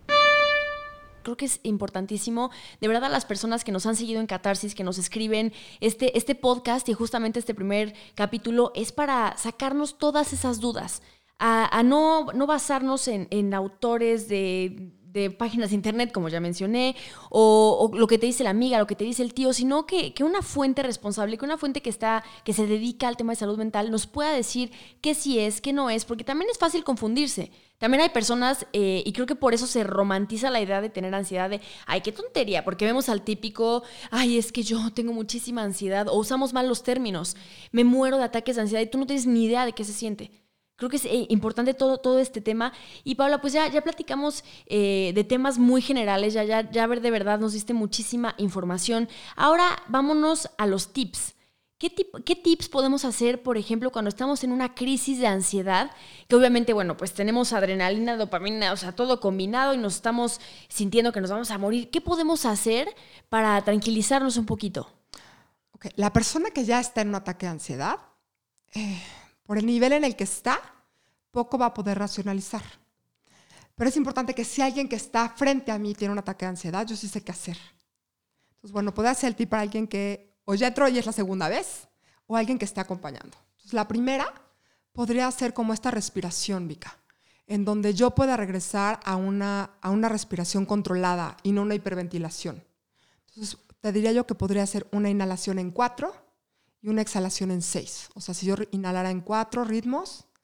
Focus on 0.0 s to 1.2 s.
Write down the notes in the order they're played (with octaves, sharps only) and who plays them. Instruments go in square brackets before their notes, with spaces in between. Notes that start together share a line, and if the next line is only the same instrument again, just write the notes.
[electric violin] D5